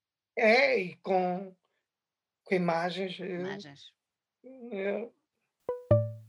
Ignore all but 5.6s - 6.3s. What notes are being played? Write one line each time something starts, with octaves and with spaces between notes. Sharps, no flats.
B4
A2 D5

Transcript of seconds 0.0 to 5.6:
É, e com, com imagens. Imagens. Eu,